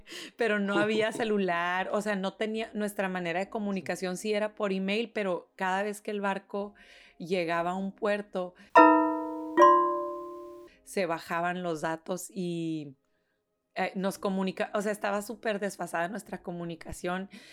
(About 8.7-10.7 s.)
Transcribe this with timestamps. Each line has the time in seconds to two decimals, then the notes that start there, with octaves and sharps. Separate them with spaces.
8.75 D#4 A#4 B4 E5 A#5 B5
9.57 F4 D5 C6